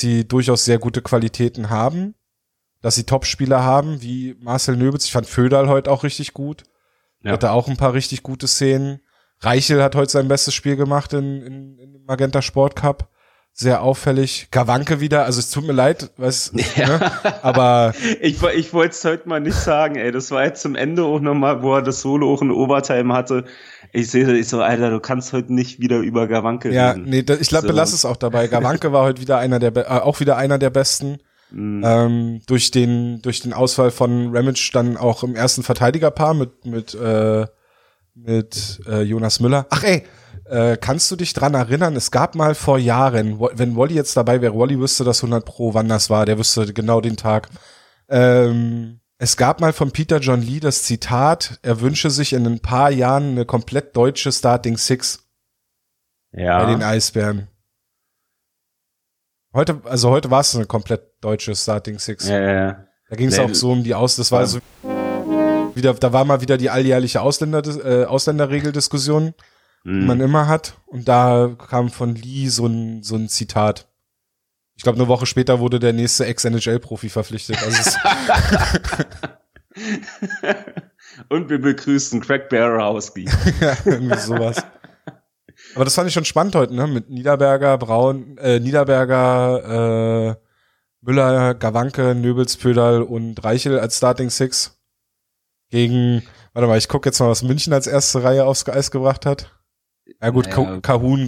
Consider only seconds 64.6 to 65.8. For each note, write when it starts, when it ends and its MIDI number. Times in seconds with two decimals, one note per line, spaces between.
64.84 65.21 44
64.84 65.21 54
64.84 65.21 60
64.84 65.21 63
65.25 65.65 35
65.25 65.65 56
65.25 65.65 63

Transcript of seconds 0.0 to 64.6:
sie durchaus sehr gute Qualitäten haben dass sie Topspieler haben, wie Marcel Nöbitz. Ich fand Föderl heute auch richtig gut. Ja. Hatte auch ein paar richtig gute Szenen. Reichel hat heute sein bestes Spiel gemacht in, in, in Magenta Sport Cup. Sehr auffällig. Kawanke wieder, also es tut mir leid, was, ja. ne? aber. ich, ich wollte es heute mal nicht sagen, ey. Das war jetzt zum Ende auch nochmal, wo er das Solo auch in Overtime hatte. Ich sehe, ich so, Alter, du kannst heute nicht wieder über Gawanke ja, reden. Ja, nee, ich glaube, so. belass es auch dabei. Gawanke war heute wieder einer der, äh, auch wieder einer der besten. Mhm. Ähm, durch den durch den Ausfall von Ramage dann auch im ersten Verteidigerpaar mit mit äh, mit äh, Jonas Müller. Ach ey, äh, kannst du dich dran erinnern? Es gab mal vor Jahren, wenn Wally jetzt dabei wäre, Wally wüsste das 100 pro, wann das war. Der wüsste genau den Tag. Ähm, es gab mal von Peter John Lee das Zitat: Er wünsche sich in ein paar Jahren eine komplett deutsche Starting Six. Ja. Bei den Eisbären. Heute, also heute war es eine komplett deutsche Starting Six. Ja, ja, ja. Da ging es nee, auch so um die Aus, das war so